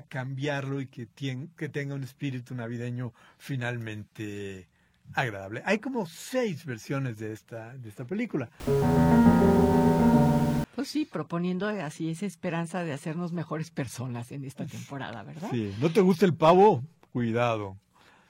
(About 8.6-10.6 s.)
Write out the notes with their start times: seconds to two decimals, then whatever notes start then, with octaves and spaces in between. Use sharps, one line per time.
8.67 C#3
8.82 E2
8.97 E2
9.11 A#3
9.26 F2
9.41 G3
9.55 E2
9.69 E2
9.85 E2
9.99 A#3
10.13 D3